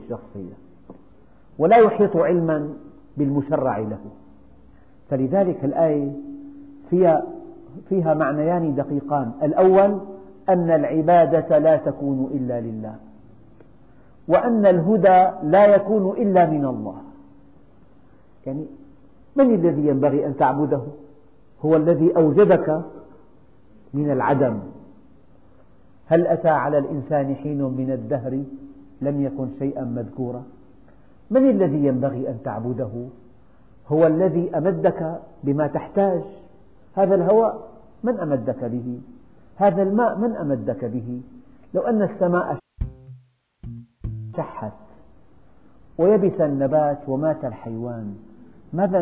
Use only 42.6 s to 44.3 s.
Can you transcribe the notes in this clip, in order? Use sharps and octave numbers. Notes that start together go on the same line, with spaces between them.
C3
A#2
A2